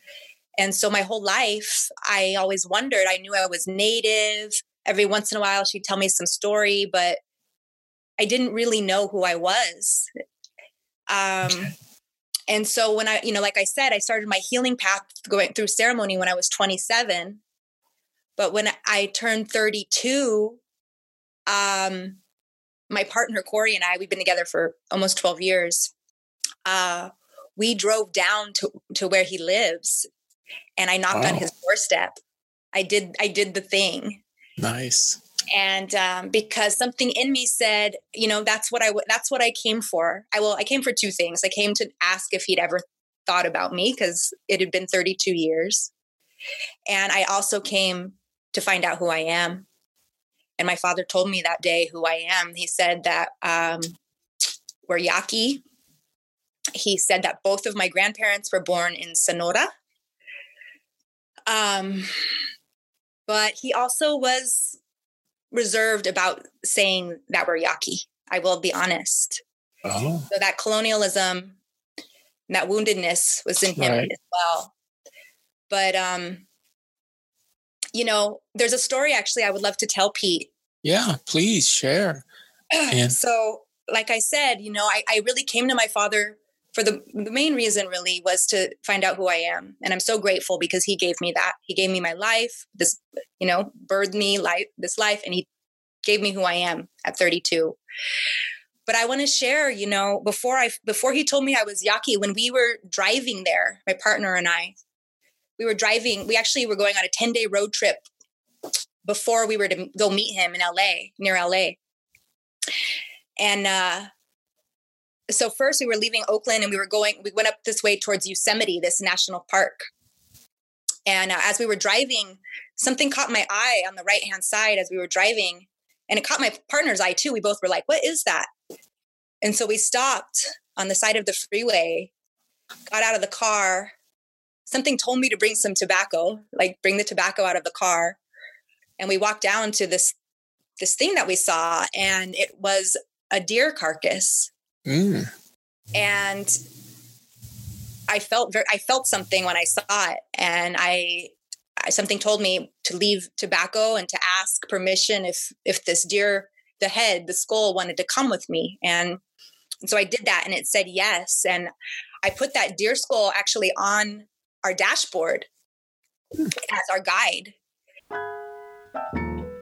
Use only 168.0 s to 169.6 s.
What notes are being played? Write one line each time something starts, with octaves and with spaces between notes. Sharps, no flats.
G#4 F5 B5 F#6 G#6
D#5 E5 F#5 G5 A5 E6
D#1 D#2 F3 A#5 A6 C#7
B4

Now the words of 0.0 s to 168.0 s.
And so my whole life i always wondered. I knew i was native. Every once in a while she'd tell me some story but i didn't really know who i was. Um and so when i you know like i said i started my healing path going through ceremony when i was 27 but when i turned 32 um my partner Corey and I, we've been together for almost 12 years. Uh, we drove down to, to where he lives and I knocked wow. on his doorstep. I did I did the thing. Nice. And um, because something in me said, you know, that's what I w- that's what I came for. I will I came for two things. I came to ask if he'd ever thought about me because it had been 32 years. And I also came to find out who I am. And my father told me that day who I am. He said that um, we're Yaqui. He said that both of my grandparents were born in Sonora. Um, but he also was reserved about saying that we're Yaqui. I will be honest. Oh. So that colonialism, that woundedness was in him right. as well. But um, you know, there's a story actually I would love to tell Pete. Yeah, please share. And- so, like I said, you know, I, I really came to my father for the, the main reason really was to find out who I am. And I'm so grateful because he gave me that. He gave me my life, this, you know, birthed me life, this life, and he gave me who I am at 32. But I want to share, you know, before I before he told me I was Yaqui, when we were driving there, my partner and I, we were driving, we actually were going on a 10 day road trip before we were to go meet him in LA, near LA. And uh, so first we were leaving Oakland and we were going, we went up this way towards Yosemite, this national park. And uh, as we were driving, something caught my eye on the right hand side as we were driving. And it caught my partner's eye too. We both were like, what is that? And so we stopped on the side of the freeway, got out of the car, something told me to bring some tobacco, like bring the tobacco out of the car. And we walked down to this this thing that we saw, and it was a deer carcass. Mm. And I felt very, I felt something when I saw it, and I, something told me to leave tobacco and to ask permission if if this deer, the head, the skull, wanted to come with me, and, and so I did that, and it said yes, and I put that deer skull actually on our dashboard hmm. as our guide.